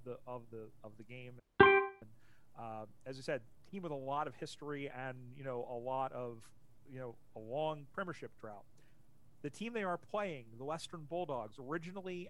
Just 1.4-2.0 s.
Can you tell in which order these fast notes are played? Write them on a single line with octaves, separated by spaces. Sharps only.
G4 C6 G5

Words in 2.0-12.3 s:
And as I said, team with a lot of history and you know a lot of you know a long Premiership drought the team they are playing, the Western Bulldogs, originally